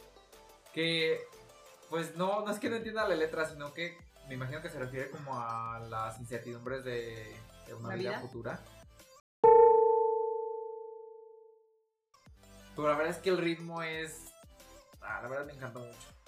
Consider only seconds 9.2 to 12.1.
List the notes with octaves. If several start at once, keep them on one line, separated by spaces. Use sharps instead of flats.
A4 A#4 A5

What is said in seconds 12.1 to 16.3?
Pero la verdad es que el ritmo es. Ah, la verdad me encantó mucho.